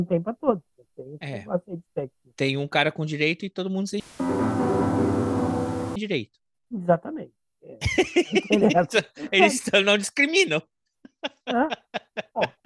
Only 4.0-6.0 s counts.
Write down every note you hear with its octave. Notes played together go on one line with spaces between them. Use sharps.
F2
G2
F2 A2
E2 G2
G2
F2 A2
G2 A#2
G2 A#2
F2
E2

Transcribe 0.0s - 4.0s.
tem para todos. Tem, é. tem um cara com direito e todo mundo sem